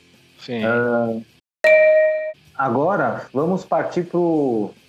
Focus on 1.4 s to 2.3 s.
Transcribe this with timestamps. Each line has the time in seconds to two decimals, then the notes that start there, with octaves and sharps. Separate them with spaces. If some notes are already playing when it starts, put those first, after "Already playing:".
1.64 D#5 D7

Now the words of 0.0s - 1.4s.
Sim. Ah,